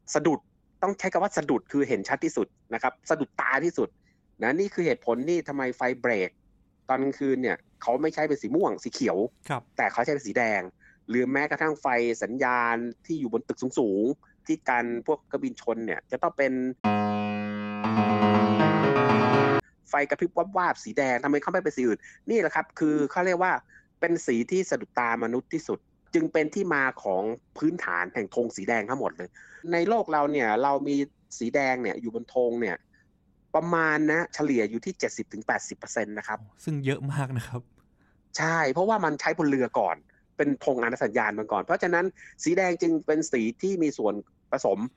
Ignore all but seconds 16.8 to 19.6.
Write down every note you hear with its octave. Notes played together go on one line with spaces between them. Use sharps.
G#2
A2
G#2
G#2
G#2
A2
D#3
C#3
B2
A2
B2
C#3